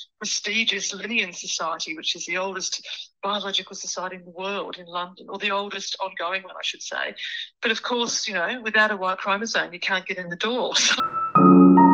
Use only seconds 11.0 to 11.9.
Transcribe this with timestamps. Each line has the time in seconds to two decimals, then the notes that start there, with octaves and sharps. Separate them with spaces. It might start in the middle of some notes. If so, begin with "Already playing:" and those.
Already playing: E6
11.35 F#3 A3 C#4 F4 D#6
11.77 A#5